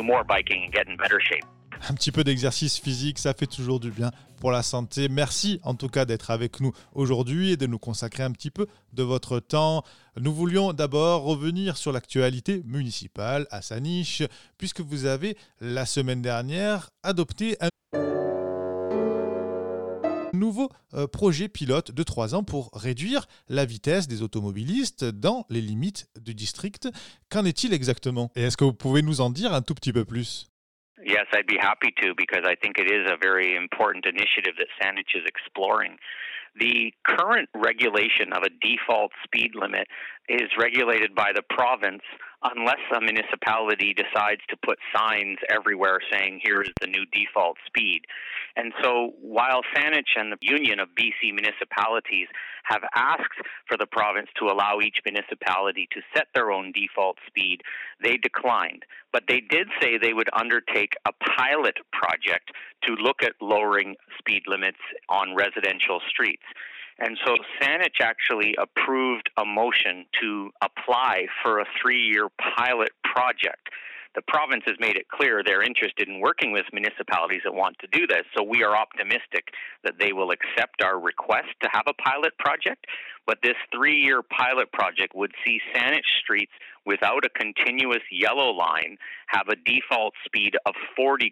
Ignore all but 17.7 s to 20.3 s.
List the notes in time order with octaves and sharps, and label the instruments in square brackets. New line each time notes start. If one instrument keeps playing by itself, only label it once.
[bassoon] F#2 [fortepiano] D3 D5
[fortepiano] F#4
A3 G4
D#4 F4 E5